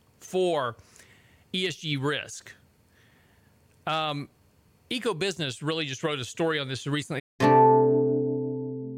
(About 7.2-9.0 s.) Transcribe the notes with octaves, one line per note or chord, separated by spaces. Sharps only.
C3 A3 D4